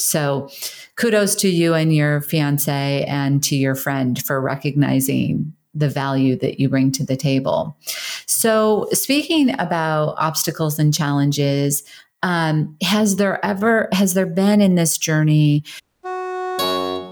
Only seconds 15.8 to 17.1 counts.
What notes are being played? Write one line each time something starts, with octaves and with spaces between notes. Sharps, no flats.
F#4
F#2 C#5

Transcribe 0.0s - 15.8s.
So kudos to you and your fiance and to your friend for recognizing the value that you bring to the table. So, speaking about obstacles and challenges, um, has there ever has there been in this journey,